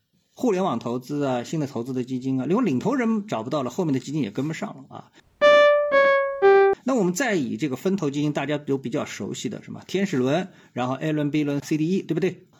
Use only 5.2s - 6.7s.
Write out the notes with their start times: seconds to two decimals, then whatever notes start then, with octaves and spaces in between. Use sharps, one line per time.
5.42 D5
5.93 C#5
6.43 G4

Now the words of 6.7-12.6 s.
那我们再以这个分投基金，大家都比较熟悉的什么天使轮，然后 A 轮、B 轮、C、D、E，对不对？